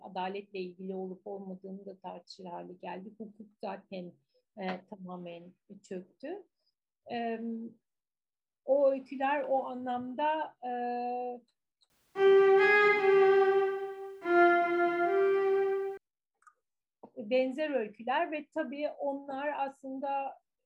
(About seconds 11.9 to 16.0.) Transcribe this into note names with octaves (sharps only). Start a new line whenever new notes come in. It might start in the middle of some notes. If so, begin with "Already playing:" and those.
G4
G#4
G4
F4
F4
G4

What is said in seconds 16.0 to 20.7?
benzer öyküler ve tabii onlar aslında